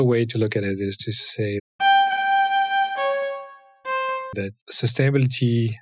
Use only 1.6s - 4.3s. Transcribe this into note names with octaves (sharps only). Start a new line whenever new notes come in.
G5
G5
C#5
C5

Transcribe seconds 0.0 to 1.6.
way to look at it is to say